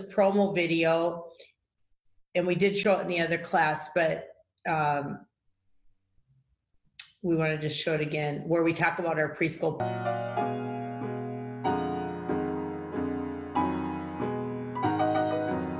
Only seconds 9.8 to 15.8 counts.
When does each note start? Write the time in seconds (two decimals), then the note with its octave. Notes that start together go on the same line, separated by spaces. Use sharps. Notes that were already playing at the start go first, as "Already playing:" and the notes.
Already playing: A#2 F#3 D#5 F#5
10.05 D5 F5
10.36 B2 G#3 F5 G#5
11.01 B2 G#3
11.64 F2 D3 F3 G#3 F#5 A#5
12.29 F2 D#3 G#3
12.92 F2 D3 G#3
13.55 F2 D#3 F#3 G#5 B5
14.20 B2 G#3
14.75 B5
14.83 G#2 D#3 G#3 F#5 A#5
14.99 D#5 F#5
15.15 D#5 F#5
15.31 B4 D#5
15.47 F2 D#3 F#3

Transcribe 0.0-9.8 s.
promo video, and we did show it in the other class, but um, we want to just show it again where we talk about our preschool